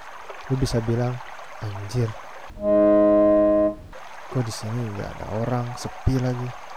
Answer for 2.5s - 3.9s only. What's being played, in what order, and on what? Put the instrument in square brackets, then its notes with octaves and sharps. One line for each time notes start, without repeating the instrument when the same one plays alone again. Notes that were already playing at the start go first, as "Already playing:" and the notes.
[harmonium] G#2 G#3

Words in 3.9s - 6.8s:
kok di sini nggak ada orang sepi lagi.